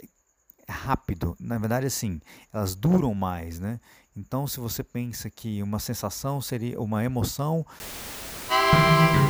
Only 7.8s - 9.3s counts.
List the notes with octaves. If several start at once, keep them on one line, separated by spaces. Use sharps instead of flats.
E4 G4 C6
D#3 E3
G2 C#3